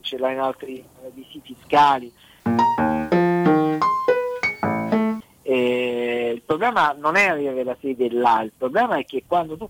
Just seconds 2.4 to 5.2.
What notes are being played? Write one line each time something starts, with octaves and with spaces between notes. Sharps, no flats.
A#2
A#5
D#2
F3
D#3
C6
B4
C#7
A1
A3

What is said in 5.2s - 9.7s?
Eh, il problema non è avere la sede là, il problema è che quando tu